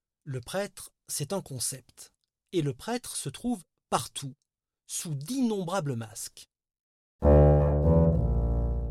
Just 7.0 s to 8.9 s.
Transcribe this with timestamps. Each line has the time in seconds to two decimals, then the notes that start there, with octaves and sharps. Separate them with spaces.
7.23 D2
7.83 E2
8.15 A#1